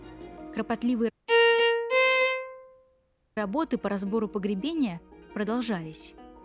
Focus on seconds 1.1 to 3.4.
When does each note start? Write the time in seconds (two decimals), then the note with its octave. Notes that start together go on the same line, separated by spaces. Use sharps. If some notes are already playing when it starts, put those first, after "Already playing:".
1.30 A#4
1.92 C5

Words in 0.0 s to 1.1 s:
Кропотливые